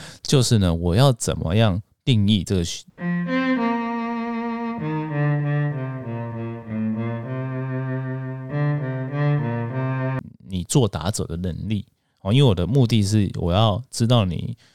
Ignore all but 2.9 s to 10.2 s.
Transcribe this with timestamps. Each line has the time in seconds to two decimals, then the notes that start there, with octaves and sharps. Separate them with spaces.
2.98 F3
3.29 C4
3.59 A#3
4.81 D#3
5.12 D3
5.43 D3
5.74 C3
6.05 A#2
6.35 A#2
6.66 A2
6.97 A#2
7.27 C3
8.50 D3
8.81 C3
9.11 D3
9.41 A#2
9.73 C3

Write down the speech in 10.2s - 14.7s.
你作答者的能力哦？因为我的目的是我要知道你